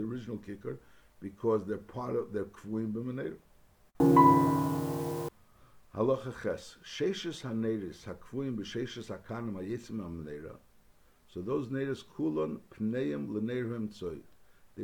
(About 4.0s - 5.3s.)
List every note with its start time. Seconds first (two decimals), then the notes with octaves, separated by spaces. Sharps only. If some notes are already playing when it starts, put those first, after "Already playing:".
Already playing: D#2 C#3 F3
4.16 B5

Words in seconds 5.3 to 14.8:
Halacha ches, sheishes ha-neiris ha-kvuim b'sheishes ha-kanim ha-yitzim ha-meneda, so those natives kulon pneim lenerhim tzoy. They